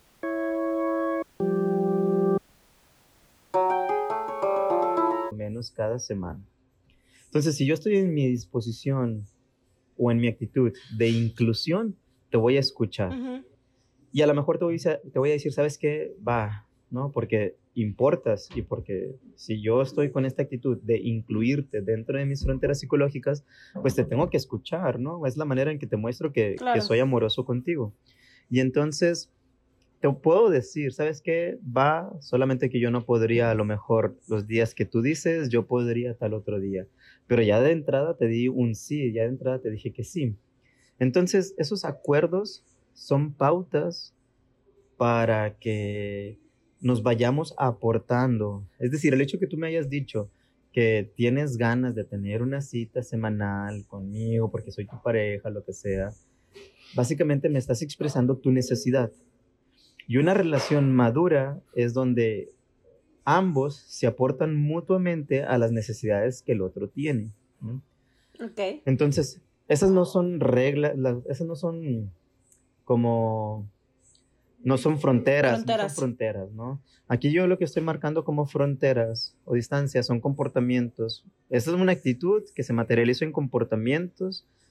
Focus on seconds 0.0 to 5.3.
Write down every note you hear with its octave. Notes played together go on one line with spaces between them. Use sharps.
E4 C#5
F3 G3 G4
F#3
G5
G#4
A3
C#5
G3
C#5
F3
A4
E4
A#5